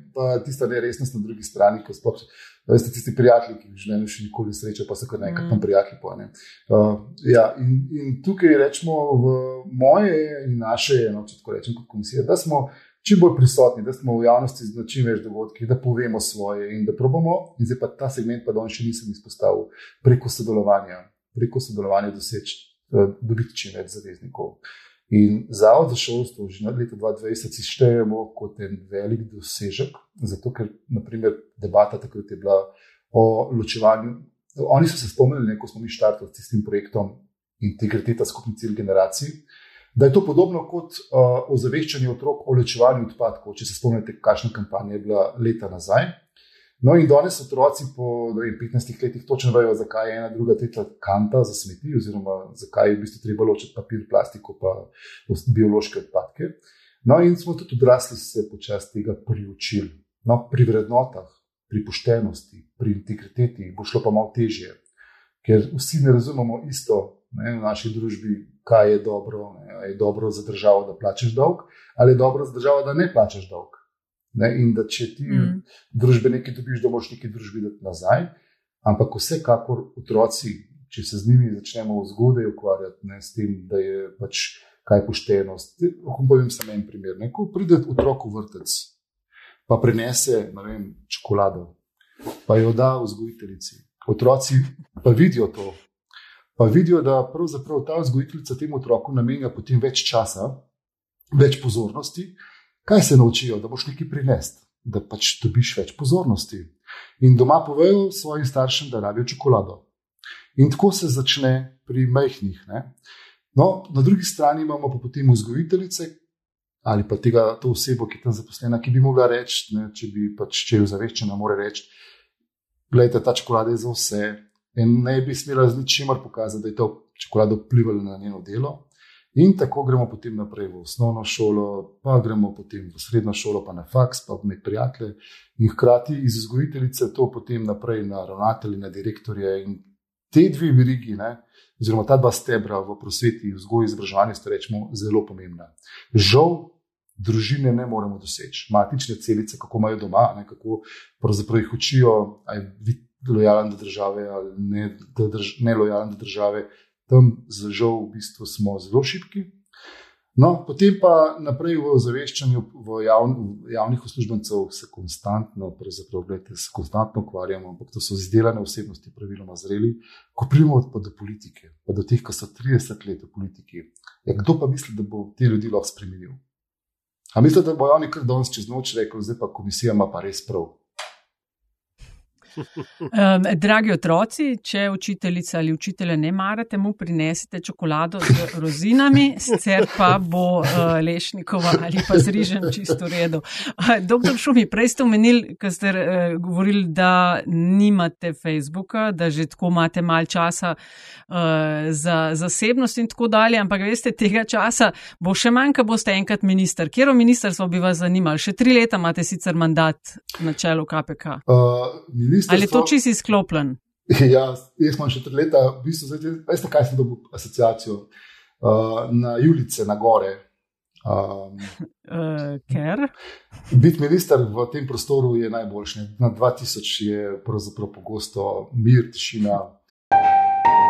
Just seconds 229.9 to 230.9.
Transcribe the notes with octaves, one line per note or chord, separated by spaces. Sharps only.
G5
A#5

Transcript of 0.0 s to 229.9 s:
pa tista neresnost na drugi strani, ko sploh. Veste, tisti prijatelji, ki jih v življenju še nikoli srečajo, pa so nekaj tam mm. prijatelji. Uh, ja, in, in tukaj rečemo v moje in naše, no, če tako rečem, kot komisija, da smo čim bolj prisotni, da smo v javnosti z čim več dogodki, da povemo svoje in da probamo. In zdaj pa ta segment, pa danes še nisem izpostavil, preko sodelovanja, preko sodelovanja doseči, dobiti čim več zaveznikov. In Zavod za šolstvo že od leta 2020 štejemo kot en velik dosežek, zato ker naprimer, debata takrat je bila o ločevanju. Oni so se spomnili, ko smo mi štartili s tem projektom Integriteta skupni cilj generacij, da je to podobno kot uh, ozaveščanje otrok o ločevanju odpadkov. Če se spomnite, kakšna kampanja je bila leta nazaj. No, in danes otroci po vem, 15 letih točno vejo, zakaj je ena, druga, tretja kanta za smeti, oziroma zakaj je v bistvu treba ločiti papir, plastiko in biološke odpadke. No, in smo tudi odrasli se počasi tega priučili. No, pri vrednotah, pri poštenosti, pri integriteti, bo šlo pa malo težje, ker vsi ne razumemo isto ne, v naši družbi, kaj je dobro. Ne, je dobro za državo, da plačeš dolg, ali je dobro za državo, da ne plačeš dolg. Ne, in da če ti mm. družbe nekaj dobiš, da moš neki družbi dati nazaj. Ampak vsekakor otroci, če se z njimi začnemo zgodaj ukvarjati, ne s tem, da je pač kaj poštenost. Lahko povem samo en primer. Ne, ko pride otrok v vrtec, pa prinese vem, čokolado, pa jo da vzgojiteljici. Otroci pa vidijo to, pa vidijo, da pravzaprav ta vzgojiteljica temu otroku namenja potem več časa, več pozornosti. Kaj se naučijo, da boš nekaj prinesti, da pač dobiš več pozornosti. In doma povejo svojim staršem, da rabijo čokolado. In tako se začne pri majhnih. No, na drugi strani imamo pa potem vzgojiteljice ali pa tega, to osebo, ki je tam zaposlena, ki bi mogla reči, ne, če bi pač če jo zaveščena, mora reči: Glejte, ta čokolada je za vse, in ne bi smela z ničimer pokazati, da je to čokolado vplivalo na njeno delo. In tako gremo potem naprej v osnovno šolo, pa gremo potem v srednjo šolo, pa na faks, pa med prijatelje. In hkrati iz vzgojiteljice to potem naprej na ravnatelje, na direktorje. In te dve verigi, oziroma ta dva stebra v prosveti, vzgoji izobraževanju, sta rečemo zelo pomembna. Žal, družine ne moremo doseči, matične celice, kako imajo doma, ne, kako pravzaprav jih učijo, aj lojalen do države ali ne, drž, ne lojalen do države, tam žal v bistvu smo zelo šipki. No, potem pa naprej v ozaveščanju v javn, javnih uslužbencev se konstantno, gledajte, se konstantno ukvarjamo, ampak to so izdelane osebnosti, praviloma zreli. Ko pridemo pa do politike, pa do teh, ki so 30 let v politiki, ja, kdo pa misli, da bo te ljudi lahko spremenil? A mislite, da bo oni kar danes čez noč rekel, zdaj pa komisija ima pa res prav? Um, dragi otroci, če učiteljica ali učitelja ne marate, mu prinesite čokolado z rozinami, sicer pa bo uh, lešnikova ali pa z rižem čisto redo. Uh, doktor Šumi, prej ste omenili, ko ste uh, govorili, da nimate Facebooka, da že tako imate mal časa uh, za zasebnost in tako dalje, ampak veste, tega časa bo še manj, ko boste enkrat minister. Kjero ministrstvo bi vas zanimalo? Še tri leta imate sicer mandat na čelu KPK. Uh, Ali je to čisto izklopljen? Ja, jaz imam še tri leta, v bistvu, zdaj, veste, kaj sem dobil asociacijo uh, na Julice, na gore. Um, uh, ker? Biti minister v tem prostoru je najboljši. Na 2000 je pravzaprav pogosto mir, tišina,